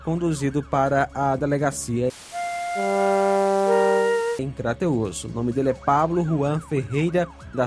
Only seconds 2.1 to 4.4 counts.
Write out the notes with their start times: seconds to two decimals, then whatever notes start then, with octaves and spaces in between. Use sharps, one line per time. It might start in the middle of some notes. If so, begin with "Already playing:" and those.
2.33 F5
2.77 G3
3.66 A#4